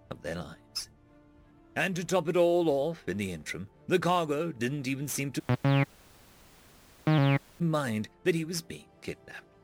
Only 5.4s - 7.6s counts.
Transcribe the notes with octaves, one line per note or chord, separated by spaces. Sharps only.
B2
C#3
D#3
C#3